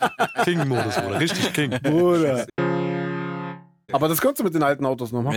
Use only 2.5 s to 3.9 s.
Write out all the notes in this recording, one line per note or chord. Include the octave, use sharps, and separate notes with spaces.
C#3 F3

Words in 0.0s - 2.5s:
King-Modus, Bruder. Richtig King. Bruder.